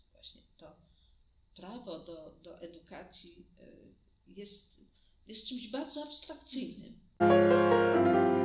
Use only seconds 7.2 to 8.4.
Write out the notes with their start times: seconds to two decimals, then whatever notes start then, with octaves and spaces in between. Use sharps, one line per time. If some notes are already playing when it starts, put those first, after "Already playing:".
Already playing: G#2 F3 G#3 F4
7.30 C#5
7.51 C5
7.71 A#4
7.92 G2 F3 C4 E4
8.05 F4
8.14 G4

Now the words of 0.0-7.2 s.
Właśnie to prawo do, do edukacji y, jest, jest czymś bardzo abstrakcyjnym.